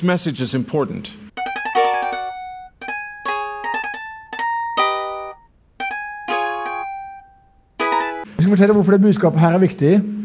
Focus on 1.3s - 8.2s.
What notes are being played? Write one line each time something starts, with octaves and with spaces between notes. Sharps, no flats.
F#5
G5
G#5
A5
F#4 A#4 D5 A#5
A5
G#5
G5
F#5
G5
G#5
G#4 C#5
A#5
A5
G#5
A5
A5
A#5
G4 B4 D#5
G5
G#5
F4 G#4 C#5
G5
E4 G#4 B4 D#5 B5
A#5
A5